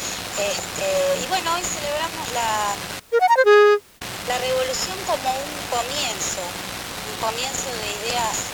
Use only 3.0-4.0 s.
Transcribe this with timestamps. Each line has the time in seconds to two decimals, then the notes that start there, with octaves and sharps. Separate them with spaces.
3.12 A#4
3.21 F#5
3.29 A#5
3.37 C5
3.45 G#4